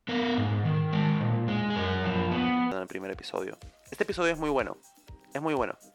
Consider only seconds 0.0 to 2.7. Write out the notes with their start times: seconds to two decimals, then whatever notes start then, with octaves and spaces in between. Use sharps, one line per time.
0.08 B3 A#4
0.37 G#2
0.65 D#3
0.93 G#3 A#4
1.20 A#2
1.48 G#3
1.70 G#4
1.76 F#2 A#4
2.04 F3
2.31 B3